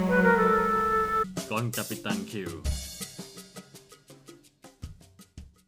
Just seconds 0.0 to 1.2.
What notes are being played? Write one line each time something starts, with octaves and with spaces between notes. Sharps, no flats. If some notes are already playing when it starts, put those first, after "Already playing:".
Already playing: F#3 G#3
B4
A#4
A4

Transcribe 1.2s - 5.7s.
con Capitán Q.